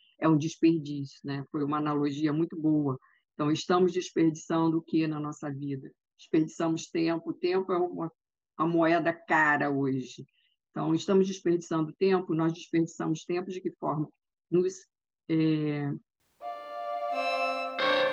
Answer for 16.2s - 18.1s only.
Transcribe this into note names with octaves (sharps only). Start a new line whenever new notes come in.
D5 F5
C4 E6
D4 C5 C#5 G5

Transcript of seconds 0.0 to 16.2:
É um desperdício, né? Foi uma analogia muito boa. Então, estamos desperdiçando o que na nossa vida? Desperdiçamos tempo. O tempo é uma, uma moeda cara hoje. Então, estamos desperdiçando tempo, nós desperdiçamos tempo de que forma? Nos é,